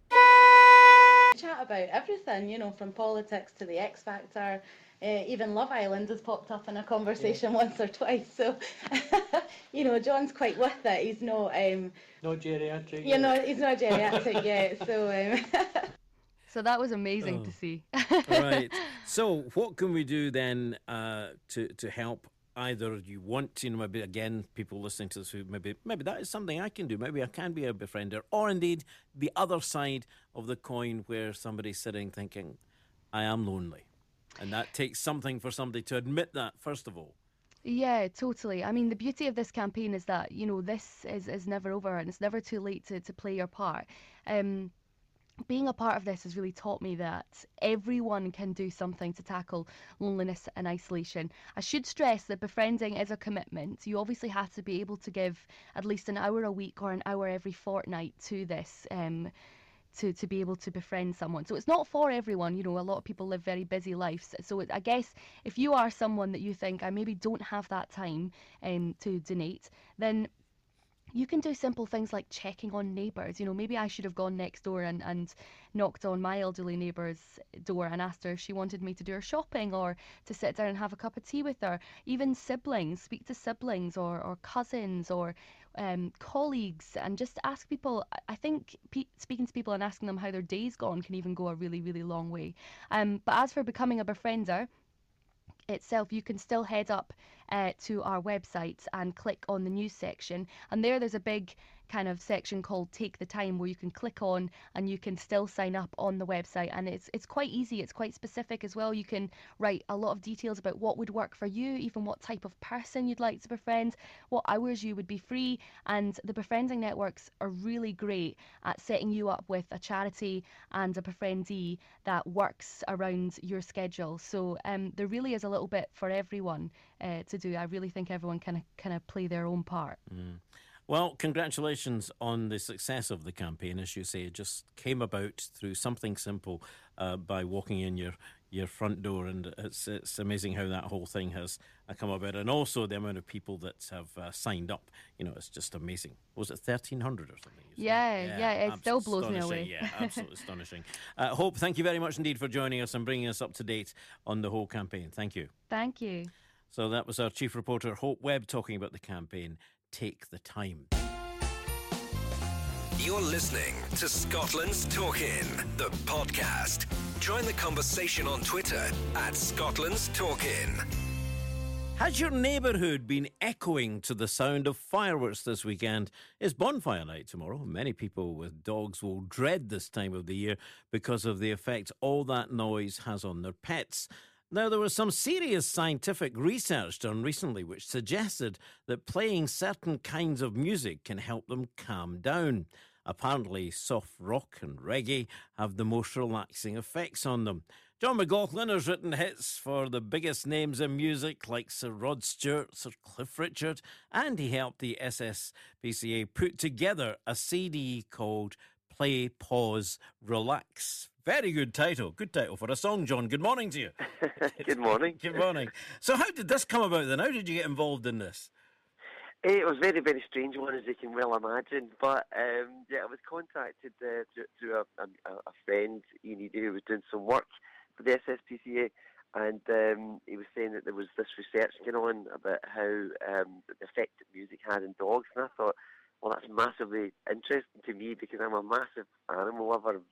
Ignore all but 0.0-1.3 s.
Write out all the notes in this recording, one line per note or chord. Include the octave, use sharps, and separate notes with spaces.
B4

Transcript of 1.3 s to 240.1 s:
chat about everything, you know, from politics to the X Factor. Uh, even Love Island has popped up in a conversation once or twice. So, you know, John's quite with it. He's not, um, Not geriatric. you know, he's not geriatric yet. So, um, So that was amazing Oh. to see. right. So, what can we do then uh, to to help? Either you want to, you know, maybe again, people listening to this who maybe maybe that is something I can do. Maybe I can be a befriender, or indeed the other side of the coin, where somebody's sitting thinking, "I am lonely," and that takes something for somebody to admit that first of all. Yeah, totally. I mean, the beauty of this campaign is that, you know, this is, is never over and it's never too late to, to play your part. Um, being a part of this has really taught me that everyone can do something to tackle loneliness and isolation. I should stress that befriending is a commitment. You obviously have to be able to give at least an hour a week or an hour every fortnight to this. Um, to, to be able to befriend someone. So it's not for everyone. You know, a lot of people live very busy lives. So I guess if you are someone that you think I maybe don't have that time um, to donate, then you can do simple things like checking on neighbours. You know, maybe I should have gone next door and, and knocked on my elderly neighbour's door and asked her if she wanted me to do her shopping or to sit down and have a cup of tea with her. Even siblings, speak to siblings or, or cousins or um, colleagues and just ask people. I think pe- speaking to people and asking them how their day's gone can even go a really, really long way. Um, but as for becoming a befriender, itself, you can still head up uh, to our website and click on the news section. And there, there's a big kind of section called Take the Time where you can click on and you can still sign up on the website. And it's it's quite easy. It's quite specific as well. You can write a lot of details about what would work for you, even what type of person you'd like to befriend, what hours you would be free. And the befriending networks are really great at setting you up with a charity and a befriendee that works around your schedule. So um, there really is a little bit for everyone uh, to do. I really think everyone can kind of play their own part. Mm. Well, congratulations on the success of the campaign. As you say, it just came about through something simple uh, by walking in your, your front door, and it's it's amazing how that whole thing has uh, come about, and also the amount of people that have uh, signed up. You know, it's just amazing. Was it thirteen hundred or something? Yeah, yeah, yeah, it still blows me away. yeah, absolutely astonishing. Uh, Hope, thank you very much indeed for joining us and bringing us up to date on the whole campaign. Thank you. Thank you. So that was our chief reporter Hope Webb talking about the campaign take the time. You're listening to Scotland's Talk In, the podcast. Join the conversation on Twitter at Scotland's Talk In. Has your neighbourhood been echoing to the sound of fireworks this weekend? It's bonfire night tomorrow. Many people with dogs will dread this time of the year because of the effect all that noise has on their pets. Now, there was some serious scientific research done recently which suggested that playing certain kinds of music can help them calm down. Apparently, soft rock and reggae have the most relaxing effects on them. John McLaughlin has written hits for the biggest names in music like Sir Rod Stewart, Sir Cliff Richard, and he helped the SSPCA put together a CD called Play, Pause, Relax. Very good title. Good title for a song, John. Good morning to you. good morning. good morning. So, how did this come about then? How did you get involved in this? It was very, very strange one, as you can well imagine. But um, yeah, I was contacted uh, through, through a, a, a, friend, Ian who was doing some work for the SSPCA, and um, he was saying that there was this research going on about how um, the effect that music had in dogs, and I thought, well, that's massively interesting to me because I'm a massive animal lover,